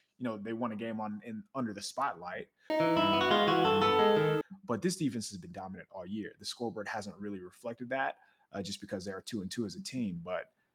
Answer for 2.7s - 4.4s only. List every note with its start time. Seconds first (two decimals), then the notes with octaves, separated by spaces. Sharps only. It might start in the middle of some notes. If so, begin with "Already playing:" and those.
Already playing: D#4
2.80 E3
2.96 G2 E4
3.13 B3
3.21 F#4
3.31 G#3 F4
3.47 E3 F#4
3.65 G2 A4
3.82 B3 A4
3.99 G#3
4.17 D#3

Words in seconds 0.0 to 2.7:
you know, they won a game on in under the spotlight.